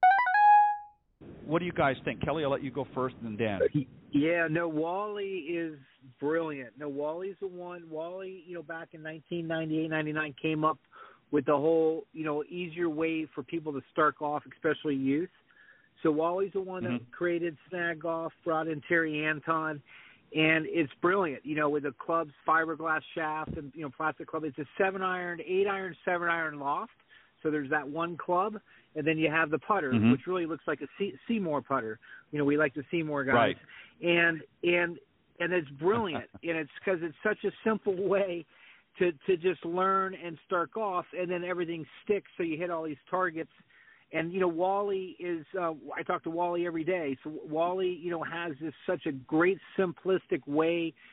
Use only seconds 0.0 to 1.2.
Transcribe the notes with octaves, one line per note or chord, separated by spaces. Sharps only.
F#5
G5
B5
F#5
G#5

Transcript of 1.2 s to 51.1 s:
What do you guys think? Kelly, I'll let you go first, and then Dan. Yeah, no, Wally is brilliant. No, Wally's the one. Wally, you know, back in 1998, 99, came up with the whole, you know, easier way for people to start golf, especially youth. So Wally's the one mm-hmm. that created Snag Golf, brought in Terry Anton, and it's brilliant. You know, with the club's fiberglass shaft and you know plastic club, it's a seven iron, eight iron, seven iron loft. So there's that one club, and then you have the putter, mm-hmm. which really looks like a SeeMore putter. You know, we like the SeeMore guys, right. and and and it's brilliant, and it's because it's such a simple way to to just learn and start golf, and then everything sticks. So you hit all these targets and you know Wally is uh, I talk to Wally every day. So Wally, you know, has this such a great simplistic way